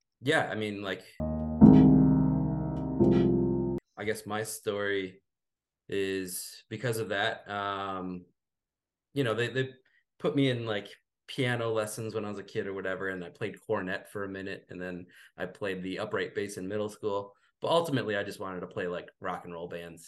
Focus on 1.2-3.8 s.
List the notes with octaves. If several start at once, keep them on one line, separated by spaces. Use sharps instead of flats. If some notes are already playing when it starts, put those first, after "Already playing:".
Already playing: D#2 D#5
C2 C3 D#3 G#3
C2 C3 F3 G#3